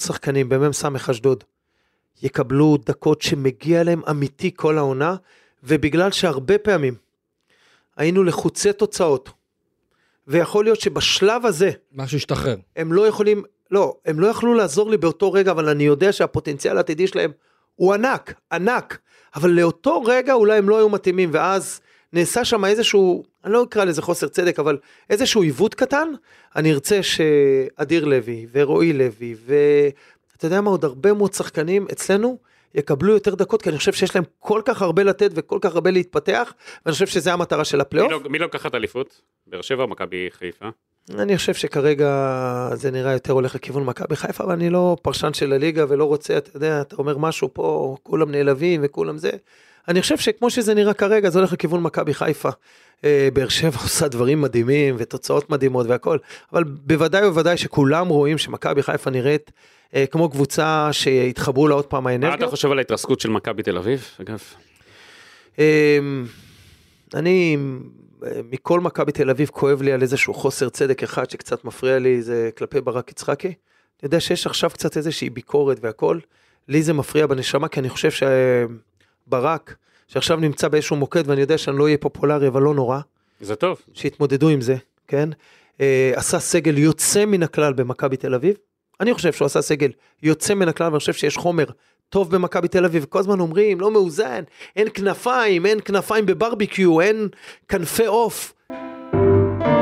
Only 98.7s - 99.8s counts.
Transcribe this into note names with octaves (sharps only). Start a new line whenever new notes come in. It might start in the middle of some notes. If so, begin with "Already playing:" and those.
Already playing: C4 E4
G1 G2 E3 G3
E4
D3 A#3 D4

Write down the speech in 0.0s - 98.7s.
שחקנים במ"ס אשדוד יקבלו דקות שמגיע להם אמיתי כל העונה, ובגלל שהרבה פעמים היינו לחוצי תוצאות, ויכול להיות שבשלב הזה משהו השתחרר. הם לא יכולים, לא, הם לא יכלו לעזור לי באותו רגע, אבל אני יודע שהפוטנציאל העתידי שלהם הוא ענק, ענק, אבל לאותו רגע אולי הם לא היו מתאימים, ואז נעשה שם איזשהו, אני לא אקרא לזה חוסר צדק, אבל איזשהו עיוות קטן, אני ארצה שאדיר לוי ורועי לוי, ואתה יודע מה, עוד הרבה מאוד שחקנים אצלנו, יקבלו יותר דקות, כי אני חושב שיש להם כל כך הרבה לתת וכל כך הרבה להתפתח, ואני חושב שזה המטרה של מי הפלייאוף. לא- מי לוקחת אליפות? באר שבע מכבי חיפה? אני חושב שכרגע זה נראה יותר הולך לכיוון מכבי חיפה, אבל אני לא פרשן של הליגה ולא רוצה, אתה יודע, אתה אומר משהו פה, כולם נעלבים וכולם זה. אני חושב שכמו שזה נראה כרגע, זה הולך לכיוון מכבי חיפה. אה, באר שבע עושה דברים מדהימים ותוצאות מדהימות והכל, אבל בוודאי ובוודאי שכולם רואים שמכבי חיפה נראית אה, כמו קבוצה שהתחברו לה עוד פעם מה אתה. חושב על ההתרסקות של מכבי תל אביב? אגב, אמ, אני, אה, מכל מכבי תל אביב כואב לי על איזשהו חוסר צדק אחד שקצת מפריע לי, זה כלפי ברק יצחקי. אני יודע שיש עכשיו קצת איזושהי ביקורת והכל, לי זה מפריע בנשמה, כי אני חושב שברק, שעכשיו נמצא באיזשהו מוקד, ואני יודע שאני לא אהיה פופולרי, אבל לא נורא, זה טוב. שיתמודדו עם זה, כן? אה, עשה סגל יוצא מן הכלל במכבי תל אביב. אני חושב שהוא עשה סגל יוצא מן הכלל, ואני חושב שיש חומר טוב במכבי תל אביב. כל הזמן אומרים, לא מאוזן, אין כנפיים, אין כנפיים בברביקיו, אין כנפי עוף.